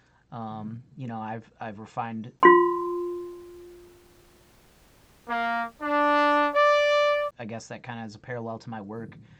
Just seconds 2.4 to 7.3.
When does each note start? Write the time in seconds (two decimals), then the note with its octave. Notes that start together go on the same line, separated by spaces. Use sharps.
2.43 F4 C6
5.27 A#3
5.81 D4
6.55 D5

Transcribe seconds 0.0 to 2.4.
Um, you know, I've I've refined.